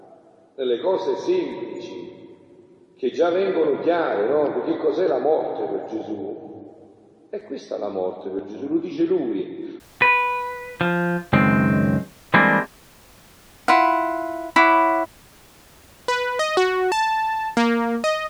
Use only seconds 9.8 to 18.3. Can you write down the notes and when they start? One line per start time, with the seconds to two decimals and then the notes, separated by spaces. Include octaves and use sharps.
10.02 B4
10.81 F3
11.33 C#2 F#2 D#3 G#3 C4
12.34 E3 G3 G#3 A#3 C4 D4
13.68 E4 F4 F#5
14.56 E4 C#5 F#5 D6
16.08 B4
16.39 D#5
16.57 F#4
16.92 A5
17.57 A#3
18.04 D#5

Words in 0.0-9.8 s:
nelle cose semplici, che già vengono chiare, no? Che cos'è la morte per Gesù? E questa è la morte per Gesù, lo dice lui.